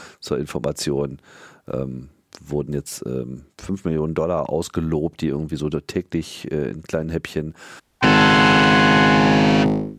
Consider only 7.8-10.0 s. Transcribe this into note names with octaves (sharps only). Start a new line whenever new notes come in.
G#1 C#3 A4 F#5 G#5 C6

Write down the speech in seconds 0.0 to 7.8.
zur Information. Ähm, wurden jetzt ähm, 5 Millionen Dollar ausgelobt, die irgendwie so täglich äh, in kleinen Häppchen